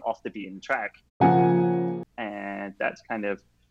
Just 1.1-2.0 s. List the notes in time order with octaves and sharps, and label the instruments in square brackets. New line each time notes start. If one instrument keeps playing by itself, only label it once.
[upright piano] C#3 F3 A#3 F#5 G#5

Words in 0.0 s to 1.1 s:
off the beaten track.